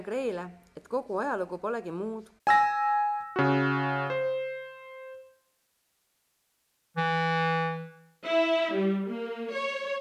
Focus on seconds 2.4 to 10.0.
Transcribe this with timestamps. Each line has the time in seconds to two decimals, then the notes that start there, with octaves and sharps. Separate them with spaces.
2.47 G#5 E6 A#6
3.36 C#3 F#4
4.10 C5
6.97 E3
8.28 E4
8.75 G3
9.07 A#3
9.54 C#5